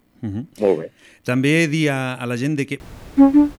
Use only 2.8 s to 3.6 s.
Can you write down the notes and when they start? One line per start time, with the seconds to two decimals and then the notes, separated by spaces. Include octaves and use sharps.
3.17 C#4
3.33 D4